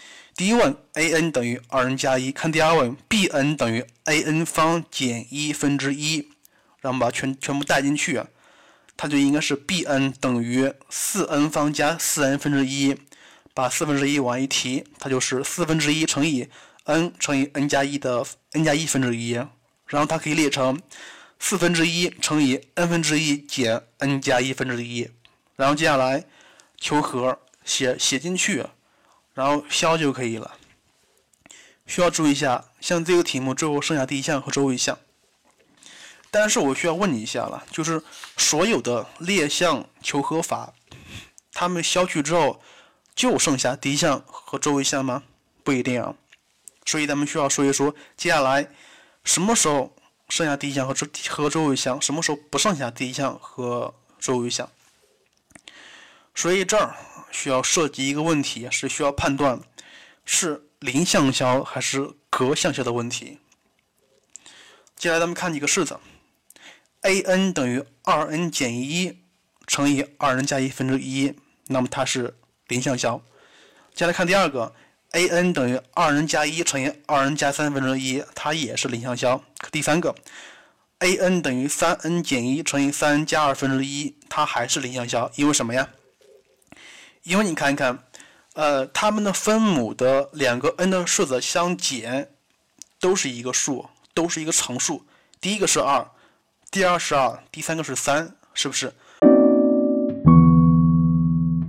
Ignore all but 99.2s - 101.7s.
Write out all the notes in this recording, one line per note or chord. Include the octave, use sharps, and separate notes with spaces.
A#3 C4 C#4 D#4 F#4 D5
D#2 D3 E3 B3 C#6